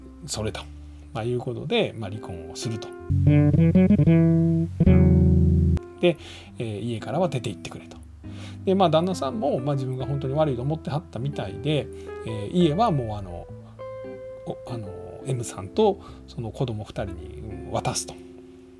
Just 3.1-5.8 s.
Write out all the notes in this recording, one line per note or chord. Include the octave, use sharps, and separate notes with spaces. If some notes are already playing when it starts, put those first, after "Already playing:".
Already playing: F#2 C#3
D3
D3
E3
F#3
G#3
D3
E3
E3
E2 C#3 F#3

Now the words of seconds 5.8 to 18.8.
で、えー、家からは出て行ってくれと。でまあ旦那さんも、まあ、自分が本当に悪いと思ってはったみたいで、えー、家はもうあのあの M さんとその子供2人に渡すと。っ